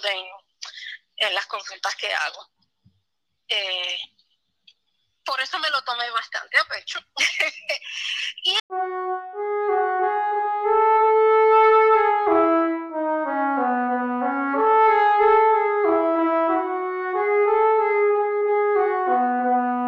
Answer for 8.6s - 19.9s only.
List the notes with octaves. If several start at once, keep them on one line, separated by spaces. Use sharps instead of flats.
F#4
G#4
F#4
G#4
G#4
A4
A4
G#4
E4
D#4
C#4
B3
B3
C#4
A4
G#4
A4
G#4
E4
E4
F#4
G#4
A4
G#4
G#4
G#4
F#4
B3
B3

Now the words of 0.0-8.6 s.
de en las consultas que hago eh, por eso me lo tomé bastante a pecho. y